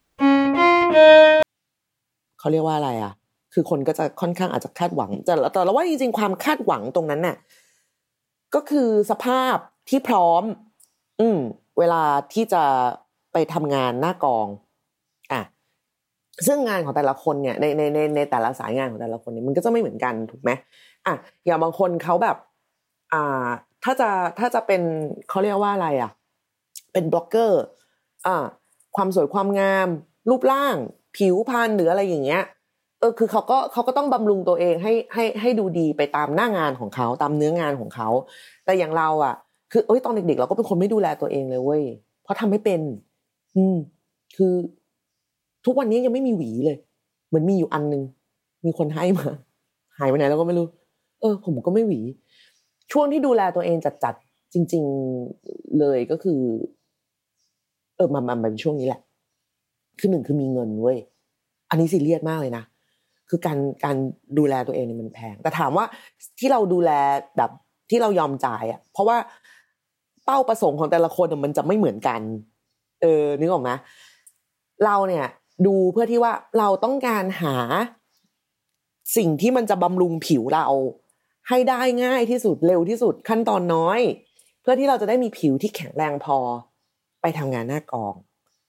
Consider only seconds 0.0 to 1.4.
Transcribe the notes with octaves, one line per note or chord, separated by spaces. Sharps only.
C#4
F4
D#4